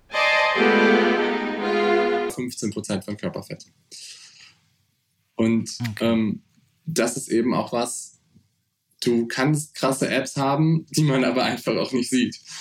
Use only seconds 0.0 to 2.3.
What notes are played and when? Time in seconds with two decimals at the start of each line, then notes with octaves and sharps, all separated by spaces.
0.13 C5 D5 D#5 G#5 A5 C6
0.54 G#3 A3 B3 F4 G4 A4
1.18 D#4
1.56 G#3 B3 F4